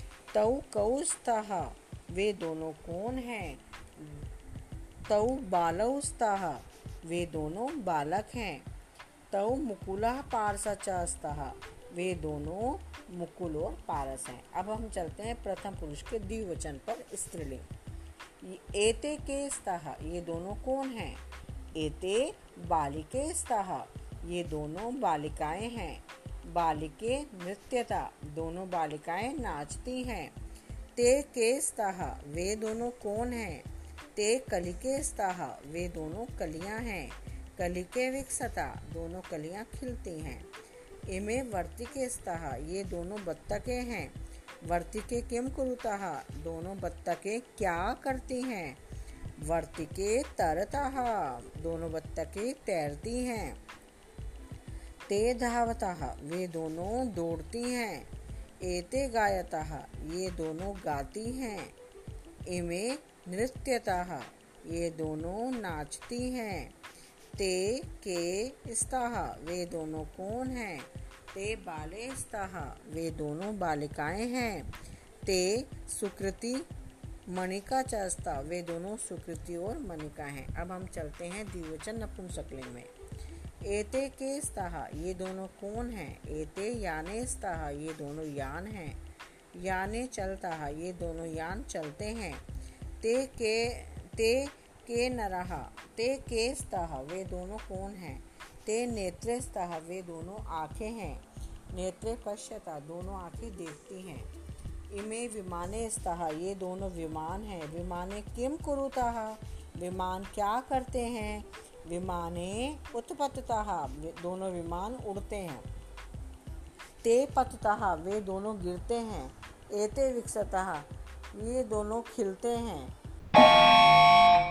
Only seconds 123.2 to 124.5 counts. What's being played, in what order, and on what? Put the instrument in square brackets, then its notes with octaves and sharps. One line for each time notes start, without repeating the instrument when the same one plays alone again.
[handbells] B3 D#5 G#5 [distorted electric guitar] F5 A5 [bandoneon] C#6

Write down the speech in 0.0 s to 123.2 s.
तऊ कौस्ता वे दोनों कौन हैं? तऊ बालौस्ता वे दोनों बालक हैं। तऊ मुकुला पारसा वे दोनों मुकुल और पारस हैं। अब हम चलते हैं प्रथम पुरुष के द्विवचन पर, स्त्रीलिंग। एते के स्तः, ये दोनों कौन हैं? एते बालिके स्तः, ये दोनों बालिकाएँ हैं। बालिके नृत्यता, दोनों बालिकाएँ नाचती हैं। ते के स्तः, वे दोनों कौन हैं? ते कलिके स्तः, वे दोनों कलियाँ हैं। कलिके विकसता, दोनों कलियाँ खिलती हैं। इमे वर्तिके स्तः ये दोनों बत्तके हैं। वर्तिके किम कुरुतः दोनों बत्तके क्या करती हैं? वर्तिके तरता दोनों बत्तके तैरती हैं। ते धावता वे दोनों दौड़ती हैं। एते गायता ये दोनों गाती हैं। इमे नृत्यतः ये दोनों नाचती हैं। ते, के स्तः वे दोनों कौन हैं? ते, बाले स्तः वे दोनों बालिकाएँ हैं। ते, सुकृति, मणिका चस्ता, वे दोनों सुकृति और मणिका हैं। अब हम चलते हैं द्विवचन नपुंसकलिंग में। एते के स्तः ये दोनों कौन हैं? एते याने स्तः ये दोनों यान हैं। याने चलता ये दोनों यान चलते हैं। ते, के, ते के नरहा ते के स्तः, वे दोनों कौन हैं? ते नेत्रे स्तः, वे दोनों आँखें हैं। नेत्रे पश्यता, दोनों आँखें देखती हैं। इमे विमाने स्तः, ये दोनों विमान हैं। विमाने किम कुरुतः? विमान क्या करते हैं? विमाने उत्पततः दोनों विमान उड़ते हैं। ते पततः, वे दोनों गिरते हैं। एते विकसतः, ये दोनों खिलते हैं।